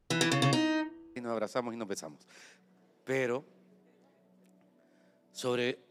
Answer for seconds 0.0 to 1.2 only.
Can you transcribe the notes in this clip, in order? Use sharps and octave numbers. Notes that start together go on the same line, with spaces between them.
E3
E3
C#3
C#3
D#4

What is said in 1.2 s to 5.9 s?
y nos abrazamos y nos besamos. Pero sobre